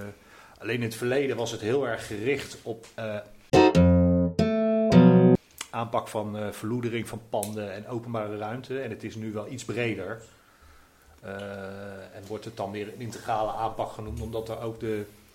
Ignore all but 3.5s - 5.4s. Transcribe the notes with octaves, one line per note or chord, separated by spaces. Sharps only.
D#4 F4 F#4 A4 C5
F2
A3
B2 F3 F#3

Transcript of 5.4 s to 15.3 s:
aanpak van uh, verloedering van panden en openbare ruimte. En het is nu wel iets breder. en wordt het dan weer een integrale aanpak genoemd, omdat er ook de